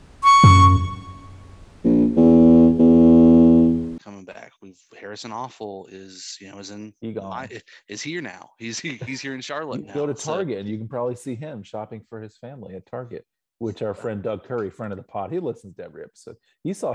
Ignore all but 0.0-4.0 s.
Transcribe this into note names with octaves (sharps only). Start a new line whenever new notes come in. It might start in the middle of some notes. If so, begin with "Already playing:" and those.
C#6
F#2
A#1
E2
E2